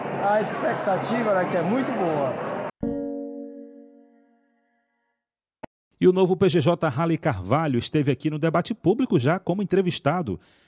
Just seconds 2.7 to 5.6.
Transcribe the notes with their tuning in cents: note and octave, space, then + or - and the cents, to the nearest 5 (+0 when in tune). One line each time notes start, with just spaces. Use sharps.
A#3 +10 C#4 +30